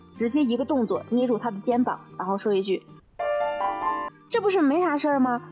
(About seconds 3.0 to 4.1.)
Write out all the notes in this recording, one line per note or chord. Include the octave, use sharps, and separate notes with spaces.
D5 F5
F5 A5
G5 B5
A5 C6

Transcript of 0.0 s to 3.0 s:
直接一个动作捏住他的肩膀，然后说一句